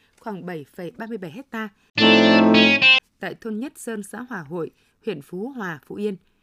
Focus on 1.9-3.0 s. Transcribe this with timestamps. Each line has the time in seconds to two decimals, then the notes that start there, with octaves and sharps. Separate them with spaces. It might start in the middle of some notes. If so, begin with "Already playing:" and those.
1.98 A2 F3 A3 C4 D4 D#4
2.55 C#4
2.82 C4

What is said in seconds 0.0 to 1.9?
khoảng 7,37 hecta